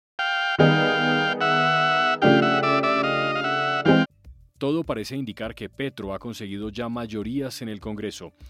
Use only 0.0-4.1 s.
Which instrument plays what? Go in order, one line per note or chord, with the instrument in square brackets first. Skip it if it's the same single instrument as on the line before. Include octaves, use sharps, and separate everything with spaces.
[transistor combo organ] F5 G5
[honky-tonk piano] D#3 G3 B3 D#4 G#4 [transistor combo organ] F5 G5
[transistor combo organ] E5 F#5
[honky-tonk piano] C#3 F3 A3 D4 G4 [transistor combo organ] F5 G5
[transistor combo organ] E5 F#5
D5 E5
D5 E5
D#5 F5
F5
E5 F#5
[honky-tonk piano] E3 G#3 C4 [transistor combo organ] F5 G5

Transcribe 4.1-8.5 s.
todo parece indicar que Petro ha conseguido ya mayorías en el Congreso.